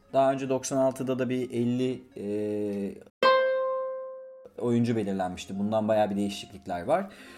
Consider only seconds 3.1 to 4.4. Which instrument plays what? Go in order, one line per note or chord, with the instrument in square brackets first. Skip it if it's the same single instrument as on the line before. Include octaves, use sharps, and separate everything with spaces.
[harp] C5 C6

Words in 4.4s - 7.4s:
oyuncu belirlenmişti. Bundan bayağı bir değişiklikler var.